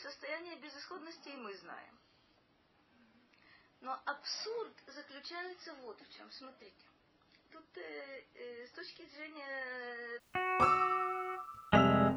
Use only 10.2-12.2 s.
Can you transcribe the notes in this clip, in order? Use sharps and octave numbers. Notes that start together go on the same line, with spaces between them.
F#4
D6 E6
F1 G3 G#3 E5 E6 F7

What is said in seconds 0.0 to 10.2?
состояние безысходности и мы знаем. Но абсурд заключается вот в чем. Смотрите. Тут э, э, с точки зрения